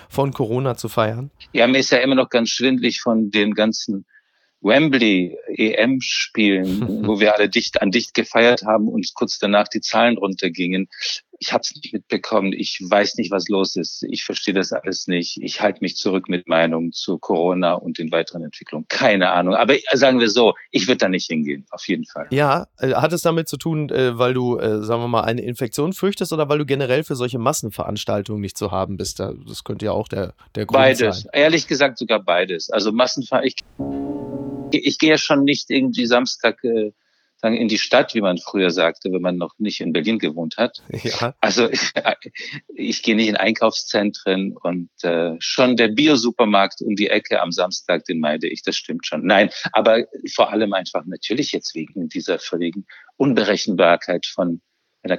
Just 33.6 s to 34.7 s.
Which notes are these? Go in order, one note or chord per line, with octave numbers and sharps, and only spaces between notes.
C#2 C#4
D4
B2
C#4